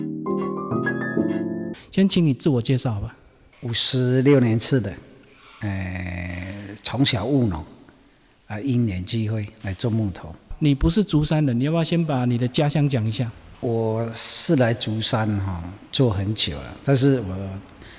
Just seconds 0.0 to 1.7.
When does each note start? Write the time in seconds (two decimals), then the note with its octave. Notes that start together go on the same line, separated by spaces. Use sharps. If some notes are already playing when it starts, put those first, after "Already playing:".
Already playing: D#3 G3 A#3 C#4
0.26 D#3 G3 C4 F4 C6
0.41 C#6
0.57 D6
0.71 C3 E3 A3 C4 F4 D#6
0.86 G#6
1.01 A6
1.16 G#2 F3 A3 C#4 E4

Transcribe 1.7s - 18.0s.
先请你自我介绍吧。五十六年次的，呃，从小务农，啊，因缘机会来做木头。你不是竹山人，你要不要先把你的家乡讲一下？我是来竹山哈，做很久了，但是我